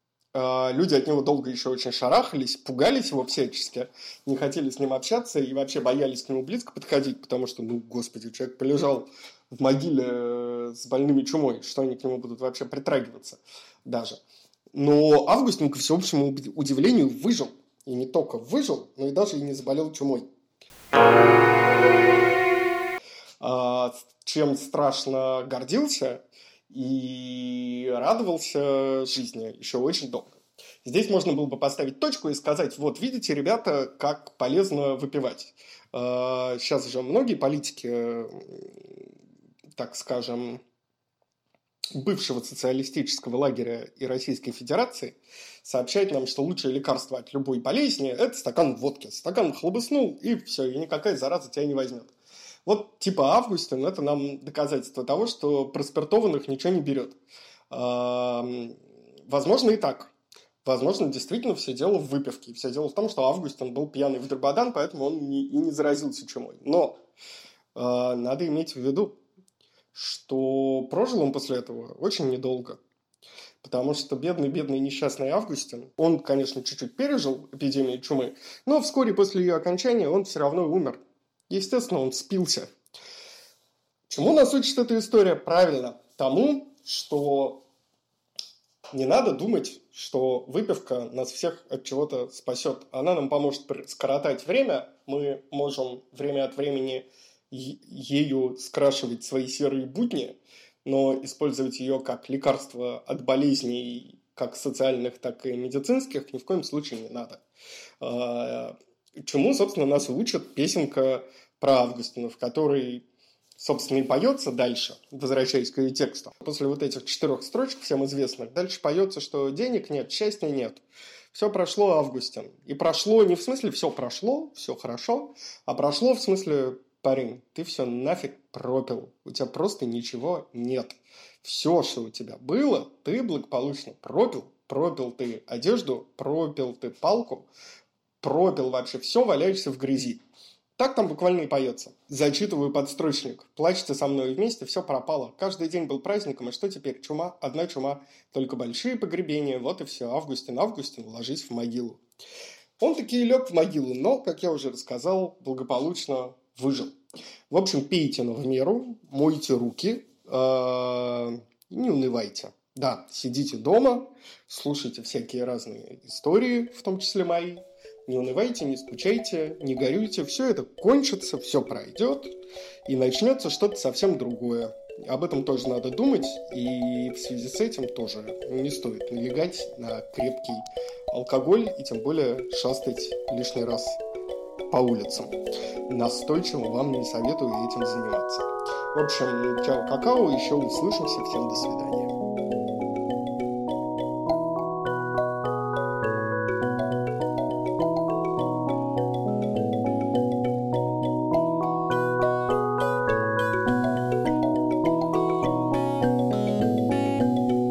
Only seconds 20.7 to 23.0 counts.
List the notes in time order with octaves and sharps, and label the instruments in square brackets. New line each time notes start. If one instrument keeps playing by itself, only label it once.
[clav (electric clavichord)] A#2 C#3 [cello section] F4 F#4 [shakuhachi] B4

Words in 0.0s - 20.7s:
А, люди от него долго еще очень шарахались, пугались его всячески, не хотели с ним общаться и вообще боялись к нему близко подходить, потому что, ну, господи, человек полежал в могиле э, с больными чумой, что они к нему будут вообще притрагиваться даже. Но Августин, ко всеобщему удивлению, выжил. И не только выжил, но и даже и не заболел чумой.